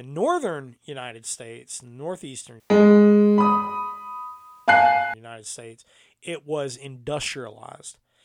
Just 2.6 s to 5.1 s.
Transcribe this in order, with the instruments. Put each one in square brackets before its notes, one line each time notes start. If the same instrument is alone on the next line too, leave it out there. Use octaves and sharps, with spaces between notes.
[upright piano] G#3
B5 D#6
F5 G#5 A5 F#6 C7